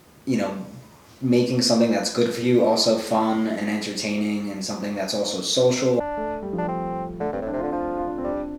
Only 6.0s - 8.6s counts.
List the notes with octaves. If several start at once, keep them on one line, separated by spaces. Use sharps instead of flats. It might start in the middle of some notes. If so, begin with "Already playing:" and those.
Already playing: D4
A3
G3
F3
G3 D4
C4
D3 A3
G2 C4
A2
D4
C3
F4
D3
F3 F4
F4
D4
C4
G3 D4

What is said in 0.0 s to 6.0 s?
you know, making something that's good for you also fun and entertaining and something that's also social